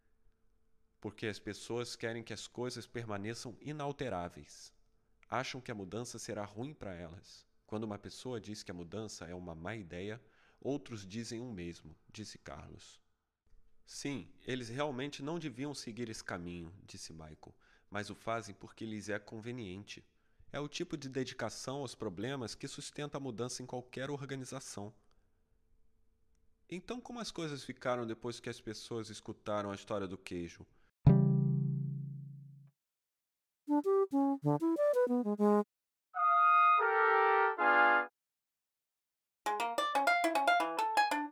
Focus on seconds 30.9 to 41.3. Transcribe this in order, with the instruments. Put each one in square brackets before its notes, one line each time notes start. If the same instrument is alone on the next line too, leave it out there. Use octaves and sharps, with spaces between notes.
[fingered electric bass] C#3 E3 G3
[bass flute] D4
G4
C#4
D3
E4
D5
B4
B3
G#3
G#3
[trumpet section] F5 D#6
G4 A4 A#4
B3 D4 F4 G#4 F5 G#5
[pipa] G#3
A#3
D5
C#4
F5
E4
C#4
F5
E3
A4
G#5
D4